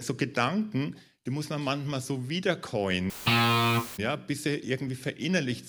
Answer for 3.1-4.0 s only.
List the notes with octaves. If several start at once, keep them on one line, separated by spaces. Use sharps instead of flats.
A#2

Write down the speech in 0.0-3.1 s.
so Gedanken, die muss man manchmal so wiederkäuen,